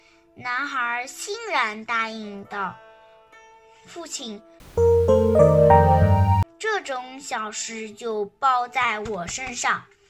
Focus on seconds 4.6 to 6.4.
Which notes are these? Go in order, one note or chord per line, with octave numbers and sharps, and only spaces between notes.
F2 A#4
A3 A4 C5
D#5
D#3 A#4 D5
F2 G5 A#5
G2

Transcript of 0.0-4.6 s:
男孩欣然答应道：“父亲。”